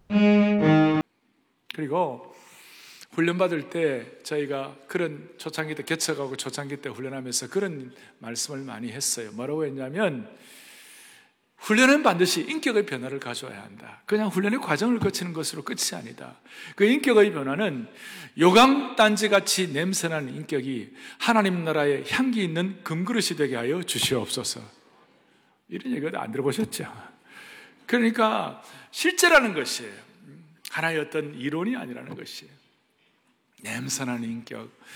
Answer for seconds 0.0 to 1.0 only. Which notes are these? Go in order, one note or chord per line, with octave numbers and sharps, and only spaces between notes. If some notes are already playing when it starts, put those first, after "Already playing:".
G#3
D#3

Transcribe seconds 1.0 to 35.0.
그리고 훈련받을 때 저희가 그런 초창기 때 개척하고 초창기 때 훈련하면서 그런 말씀을 많이 했어요. 뭐라고 했냐면 훈련은 반드시 인격의 변화를 가져야 한다. 그냥 훈련의 과정을 거치는 것으로 끝이 아니다. 그 인격의 변화는 요강 단지 같이 냄새나는 인격이 하나님 나라의 향기 있는 금그릇이 되게 하여 주시옵소서. 이런 얘기 안 들어보셨죠? 그러니까 실제라는 것이에요. 하나의 어떤 이론이 아니라는 것이에요. 냄새나는 인격,